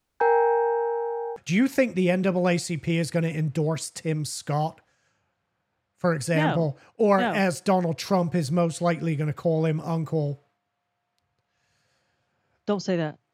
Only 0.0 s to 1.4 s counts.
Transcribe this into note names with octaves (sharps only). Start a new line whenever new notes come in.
A#4 G5 G#5 A#5 G6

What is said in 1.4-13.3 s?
Do you think the NAACP is going to endorse Tim Scott, for example, or No. as Donald Trump is most likely going to call him Uncle? Don't say that.